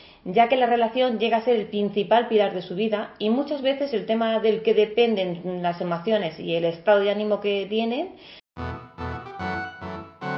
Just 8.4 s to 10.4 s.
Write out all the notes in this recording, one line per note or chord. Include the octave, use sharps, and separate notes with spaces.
E2 B2 A3
E2 B2 A3 A4
F#4
G4
F#2 E3 A3 F#5
F#2 E3 A3
D3 F#3 A3 C4 F#5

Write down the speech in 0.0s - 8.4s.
ya que la relación llega a ser el principal pilar de su vida y muchas veces el tema del que dependen las emociones y el estado de ánimo que tienen